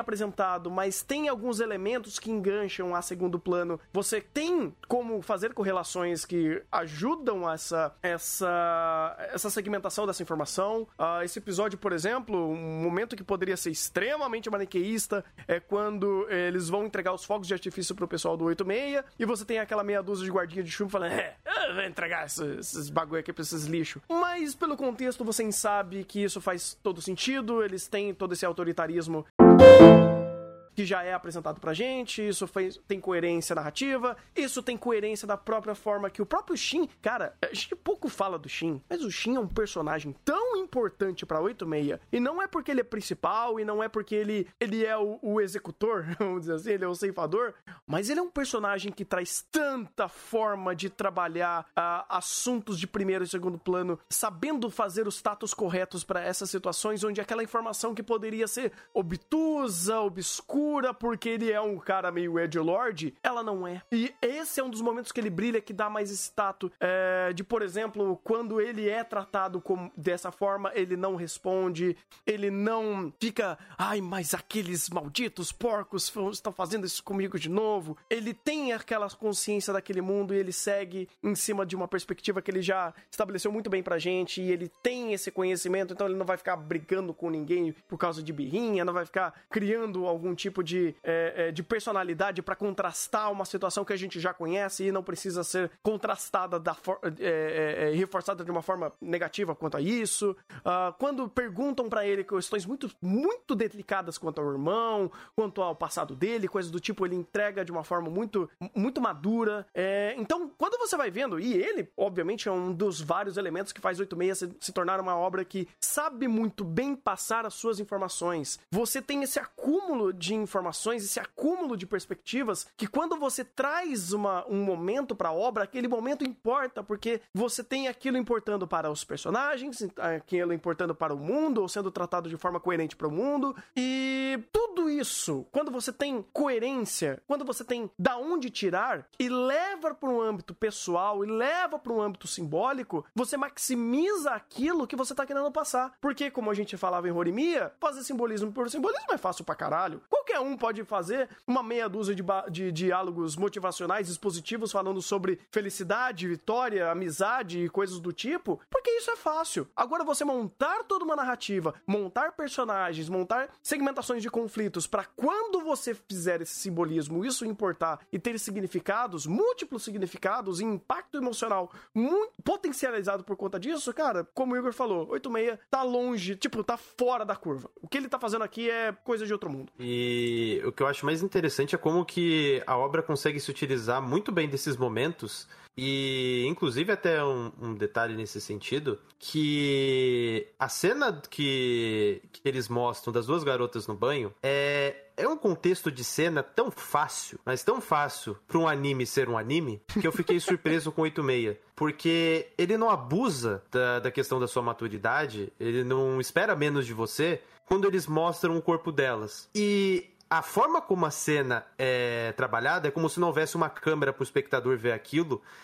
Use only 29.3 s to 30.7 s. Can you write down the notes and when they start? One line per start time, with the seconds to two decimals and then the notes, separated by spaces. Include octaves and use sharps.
29.39 F3 A3 C4
29.59 G2 C5
29.79 E3 A3 E4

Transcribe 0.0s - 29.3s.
apresentado, mas tem alguns elementos que engancham a segundo plano, você tem como fazer correlações que ajudam essa, essa, essa segmentação dessa informação. Uh, esse episódio, por exemplo, um momento que poderia ser extremamente maniqueísta é quando eles vão entregar os fogos de artifício pro pessoal do 86 e você tem aquela meia dúzia de guardinha de chumbo falando, é, eu vou entregar esses, esses bagulho aqui pra esses lixos. Mas pelo contexto você sabe que isso faz todo sentido, eles têm todo esse autoritarismo